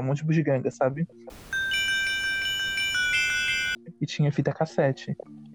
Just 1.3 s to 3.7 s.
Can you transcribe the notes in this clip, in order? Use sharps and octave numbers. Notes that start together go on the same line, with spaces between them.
G6
D7 F#7
G6
D7 F#7
G6
D7 F#7
G6
D7 F#7
F#6
C7 E7 G7
F#6
C7 E7 G7